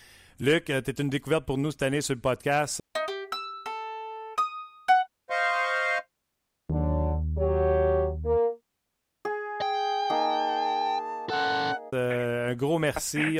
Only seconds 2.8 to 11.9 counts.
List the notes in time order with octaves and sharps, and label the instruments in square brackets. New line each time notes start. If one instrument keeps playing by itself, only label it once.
[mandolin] D#4
G4
E6
A4
D#6
F#5
[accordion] C5 D#5 F5 C6 C#6
[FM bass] D#2 [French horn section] D3 F#3 D4
[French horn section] F#3 G4 C#5
A#3
[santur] G#4
[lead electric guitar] G5
[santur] A#3 D#4 G#4 [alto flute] A5
[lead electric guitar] C#4 A4 [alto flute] F#5